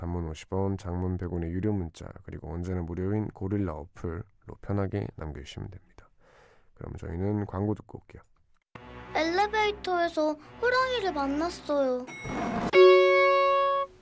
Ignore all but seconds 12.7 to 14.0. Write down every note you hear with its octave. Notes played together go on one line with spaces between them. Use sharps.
F#4 C#5